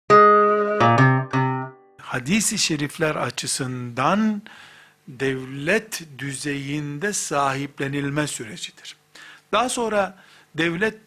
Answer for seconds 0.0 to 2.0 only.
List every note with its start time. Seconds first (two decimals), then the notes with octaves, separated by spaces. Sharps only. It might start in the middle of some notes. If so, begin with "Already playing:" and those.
0.10 G#3
0.80 A#2
0.98 C3
1.33 C3